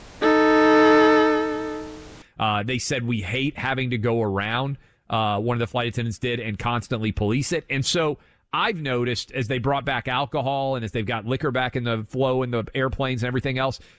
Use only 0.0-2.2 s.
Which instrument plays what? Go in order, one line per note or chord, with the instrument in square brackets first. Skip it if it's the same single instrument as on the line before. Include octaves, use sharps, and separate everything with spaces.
[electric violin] D#4 A4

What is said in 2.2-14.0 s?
Uh, they said we hate having to go around. Uh, one of the flight attendants did and constantly police it. And so I've noticed as they brought back alcohol and as they've got liquor back in the flow in the airplanes and everything else,